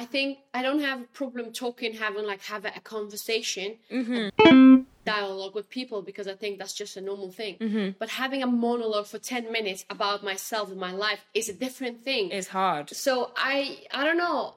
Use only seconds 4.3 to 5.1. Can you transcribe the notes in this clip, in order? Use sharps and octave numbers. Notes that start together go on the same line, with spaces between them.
A4
E4
C4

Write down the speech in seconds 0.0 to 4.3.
I think I don't have a problem talking, having like have a, conversation, a mm-hmm.